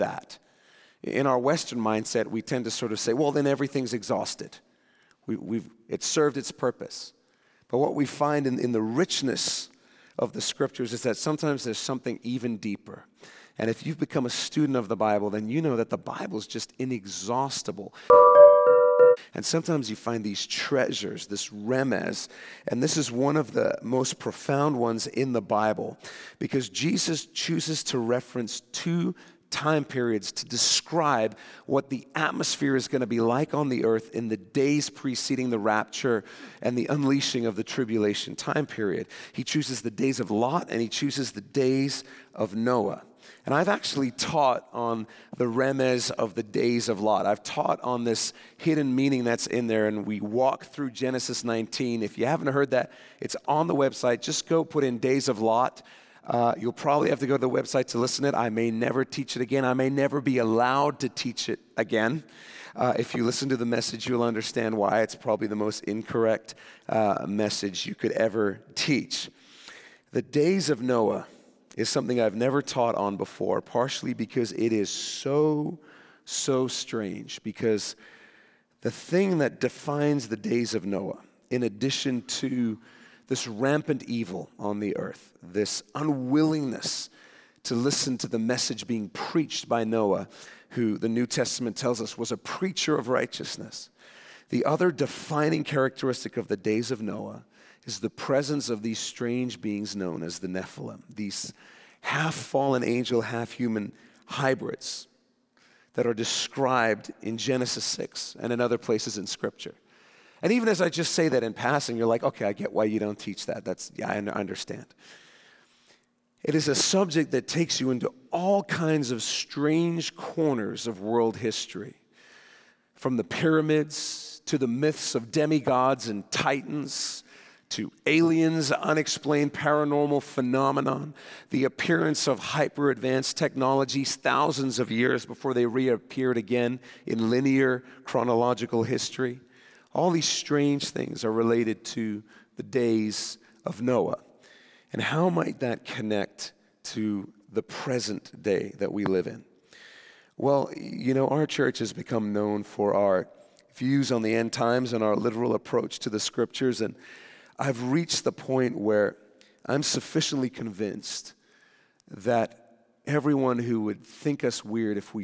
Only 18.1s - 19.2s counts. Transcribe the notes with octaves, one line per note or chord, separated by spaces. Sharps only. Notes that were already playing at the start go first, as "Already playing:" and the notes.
Already playing: B4 D5 B5 D6
D5
B4
B4